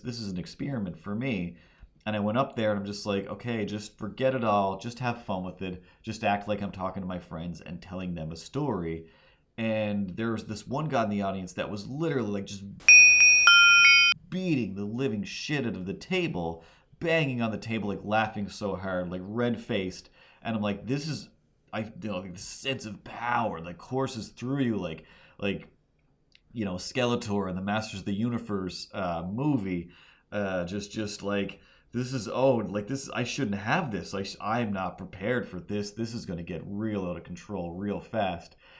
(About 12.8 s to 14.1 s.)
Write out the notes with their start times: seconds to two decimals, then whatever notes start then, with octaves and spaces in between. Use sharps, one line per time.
12.88 D#7
13.20 D#7
13.47 F6
13.85 C#7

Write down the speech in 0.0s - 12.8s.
This is an experiment for me. And I went up there and I'm just like, okay, just forget it all. Just have fun with it. Just act like I'm talking to my friends and telling them a story. And there was this one guy in the audience that was literally like just